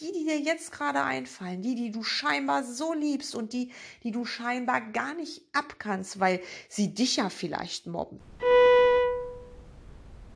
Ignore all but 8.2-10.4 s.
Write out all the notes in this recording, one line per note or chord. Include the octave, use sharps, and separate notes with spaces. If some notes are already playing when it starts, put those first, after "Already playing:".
B4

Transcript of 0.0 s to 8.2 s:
die, die dir jetzt gerade einfallen, die, die du scheinbar so liebst und die, die du scheinbar gar nicht abkannst, weil sie dich ja vielleicht mobben.